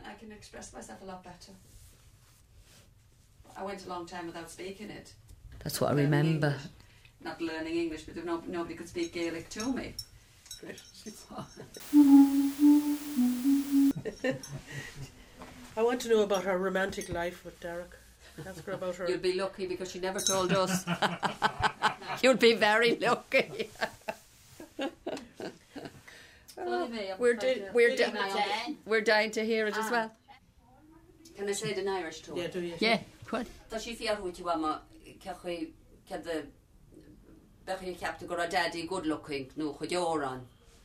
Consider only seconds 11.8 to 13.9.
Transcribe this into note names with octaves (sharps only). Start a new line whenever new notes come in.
D4
C#4
D4
B3
C#4
C#4